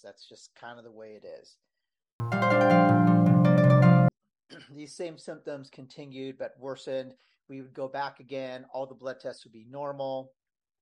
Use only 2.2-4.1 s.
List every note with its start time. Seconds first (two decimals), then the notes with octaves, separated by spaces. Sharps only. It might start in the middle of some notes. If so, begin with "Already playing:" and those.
Already playing: A#2
2.32 G3 F5
2.42 C5
2.50 D4 F5
2.61 G5
2.70 F3 F5
2.89 A#2
3.07 G3
3.26 C3
3.44 A#3 D5
3.58 D5
3.64 C3
3.70 D5
3.82 F3 F5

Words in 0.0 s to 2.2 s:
That's just kind of the way it is.